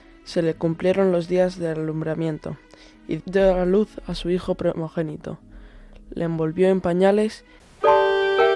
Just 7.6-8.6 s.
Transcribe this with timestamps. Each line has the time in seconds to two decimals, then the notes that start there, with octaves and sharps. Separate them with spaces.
7.84 G4 A4 D5 A5 C6
8.39 A#4 E5 G5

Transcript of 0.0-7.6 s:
se le cumplieron los días del alumbramiento, y dio a luz a su hijo primogénito. Le envolvió en pañales